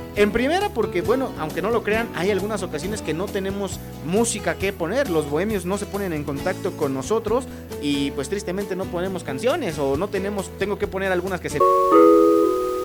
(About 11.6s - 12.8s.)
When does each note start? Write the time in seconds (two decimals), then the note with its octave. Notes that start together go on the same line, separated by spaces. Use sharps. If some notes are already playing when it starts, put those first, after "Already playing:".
Already playing: F#4 A#4 C#5 C#6
11.91 E4 G#4 B4 D#6
12.43 F#4 B4